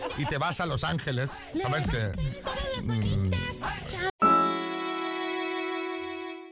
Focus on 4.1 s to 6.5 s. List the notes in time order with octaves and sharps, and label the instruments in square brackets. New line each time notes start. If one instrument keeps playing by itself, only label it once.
[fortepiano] F3 G#3 C#4 [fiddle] E4 F#4 [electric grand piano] E6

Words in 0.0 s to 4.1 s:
y te vas a Los Ángeles, sabes que. mm,